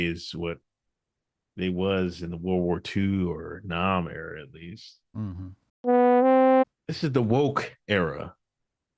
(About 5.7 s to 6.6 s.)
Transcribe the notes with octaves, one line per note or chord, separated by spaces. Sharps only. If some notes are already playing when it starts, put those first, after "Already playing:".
B3
C4